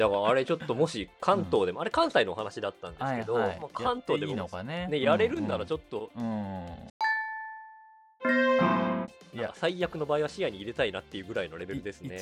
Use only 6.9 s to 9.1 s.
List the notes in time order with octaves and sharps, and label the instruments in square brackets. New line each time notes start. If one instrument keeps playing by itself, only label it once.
[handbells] A5 A6
[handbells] B3 A#6 [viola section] C5
[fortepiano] C#2 F#2 A2